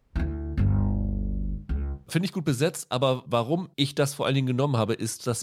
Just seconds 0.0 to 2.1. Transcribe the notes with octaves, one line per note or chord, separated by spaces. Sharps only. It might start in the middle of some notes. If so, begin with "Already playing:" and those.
D2 E4
G1 D2
C#2